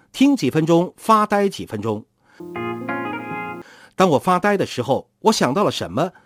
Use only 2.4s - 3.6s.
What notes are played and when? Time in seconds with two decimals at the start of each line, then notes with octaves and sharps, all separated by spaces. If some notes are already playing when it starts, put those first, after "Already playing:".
Already playing: F3 D#4
2.56 A#2 F4 G#4
2.81 C4
2.89 C#4 F4
3.05 D#4 G#4
3.13 A#4
3.19 F4 G#4
3.31 F3